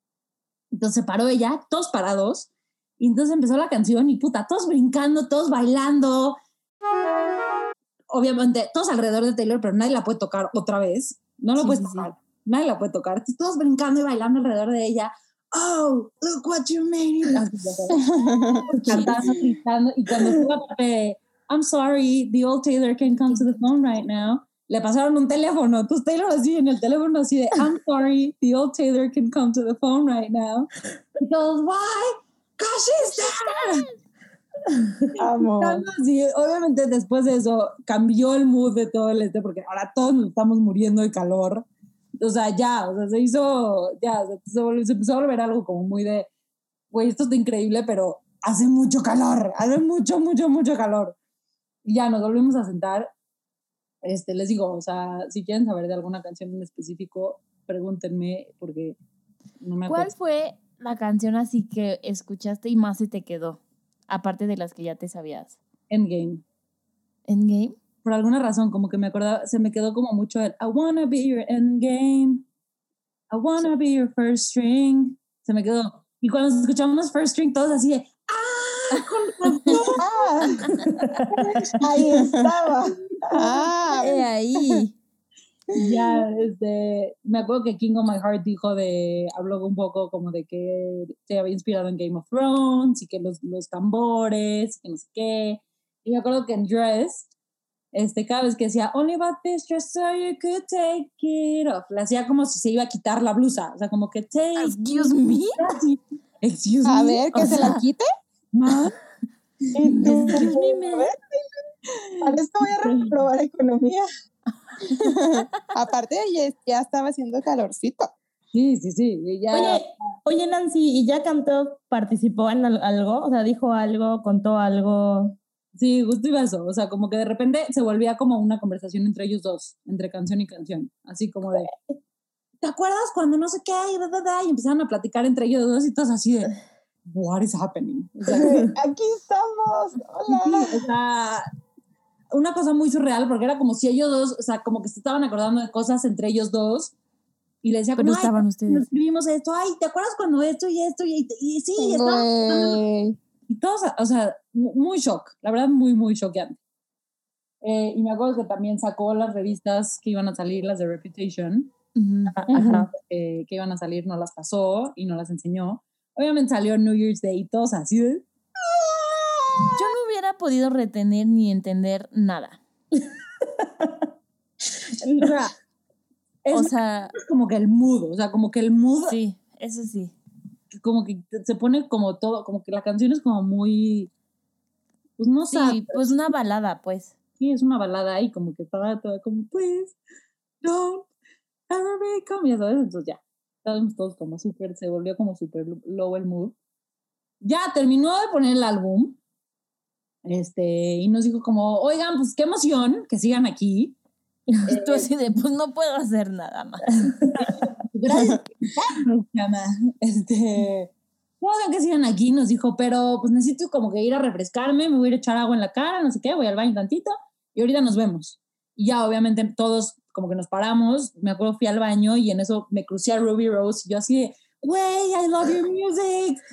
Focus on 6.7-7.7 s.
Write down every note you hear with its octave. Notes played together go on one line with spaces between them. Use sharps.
G#4
F#4
E4
E4
F#4
A#4
G#4